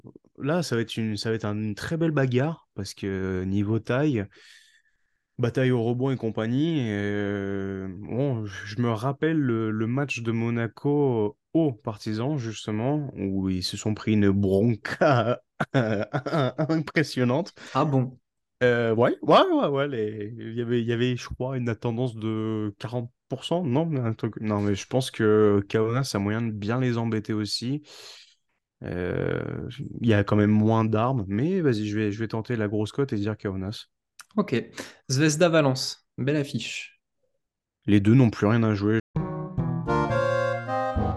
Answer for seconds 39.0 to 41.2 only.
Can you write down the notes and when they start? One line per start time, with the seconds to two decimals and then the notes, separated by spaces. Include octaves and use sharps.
39.16 D#3 F#3
39.58 B2 E3
39.87 D2 D4 F4 A#4
40.10 A#2 C5 C#5 F5
40.67 C4 C5 D#5
40.96 D#2 G#2 D#3 E3 G#3 B3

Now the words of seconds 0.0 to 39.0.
là, ça va être une, ça va être une très belle bagarre parce que niveau taille, bataille au rebond et compagnie. euh, bon, je me rappelle le, le match de Monaco aux Partisans justement où ils se sont pris une bronca impressionnante. Ah bon? Euh, ouais, ouais, ouais, ouais, les- il y avait, il y avait, je crois, une tendance de 40%. Non, mais un truc... non, mais je pense que Kaunas a moyen de bien les embêter aussi. Euh, il y a quand même moins d'armes, mais vas-y, je vais, je vais tenter la grosse cote et dire Kaunas. Ok. Zvezda Valence. Belle affiche. Les deux n'ont plus rien à jouer.